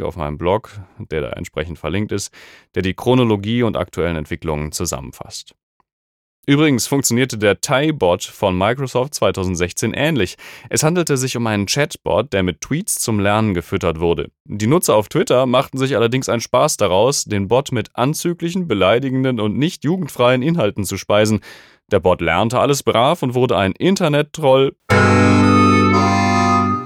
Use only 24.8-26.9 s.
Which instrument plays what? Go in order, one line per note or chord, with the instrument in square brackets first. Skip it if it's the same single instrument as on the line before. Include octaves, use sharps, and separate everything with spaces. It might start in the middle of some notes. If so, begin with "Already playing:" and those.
[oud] G2 B2 [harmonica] G#3 [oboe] A4
[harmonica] D#6
[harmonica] G3 F4 [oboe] D#6